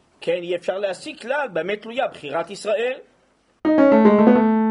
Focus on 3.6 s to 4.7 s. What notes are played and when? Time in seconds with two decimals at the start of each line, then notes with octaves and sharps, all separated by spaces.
3.65 D#4
3.78 C#4
3.92 A3
4.05 G#3
4.18 A3
4.27 B3
4.35 A3